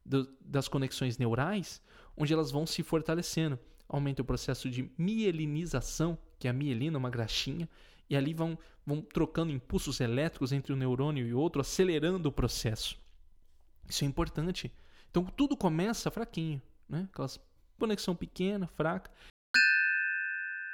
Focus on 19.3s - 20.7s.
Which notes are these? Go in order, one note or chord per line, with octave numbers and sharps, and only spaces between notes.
F#6 G6 A6 D#7 E7